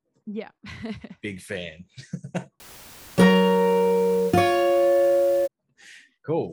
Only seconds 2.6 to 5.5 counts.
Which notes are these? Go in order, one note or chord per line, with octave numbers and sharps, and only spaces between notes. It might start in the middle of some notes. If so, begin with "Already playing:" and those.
F#3 A#4 A#5
F4 C#5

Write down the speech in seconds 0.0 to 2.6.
yeah. Big fan.